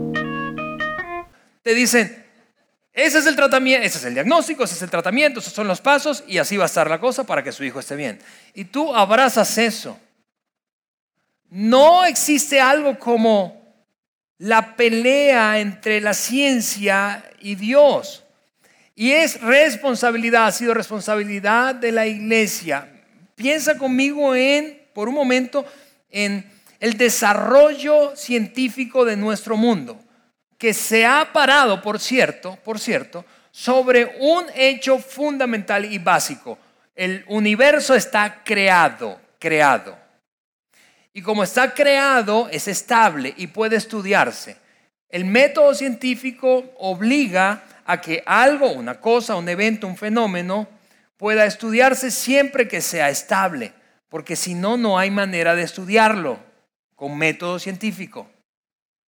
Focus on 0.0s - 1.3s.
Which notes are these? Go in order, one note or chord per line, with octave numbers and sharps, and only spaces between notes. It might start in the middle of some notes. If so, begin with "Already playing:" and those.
Already playing: D#3 A#3 C#4
D#5
C#5
D#5
D#5
F#4
F4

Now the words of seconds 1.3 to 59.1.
Te dicen, ese es el tratamiento, ese es el diagnóstico, ese es el tratamiento, esos son los pasos y así va a estar la cosa para que su hijo esté bien. Y tú abrazas eso. No existe algo como la pelea entre la ciencia y Dios. Y es responsabilidad, ha sido responsabilidad de la iglesia. Piensa conmigo en, por un momento, en el desarrollo científico de nuestro mundo que se ha parado, por cierto, por cierto, sobre un hecho fundamental y básico. El universo está creado, creado. Y como está creado, es estable y puede estudiarse. El método científico obliga a que algo, una cosa, un evento, un fenómeno, pueda estudiarse siempre que sea estable, porque si no, no hay manera de estudiarlo con método científico.